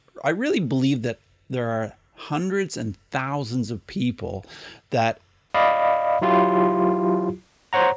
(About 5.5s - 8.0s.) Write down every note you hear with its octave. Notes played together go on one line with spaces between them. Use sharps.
D5 D#5 F5 B5
F#3 E4 F4 G4
C5 C#5 F#5 A#5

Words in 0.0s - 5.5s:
I really believe that there are hundreds and thousands of people that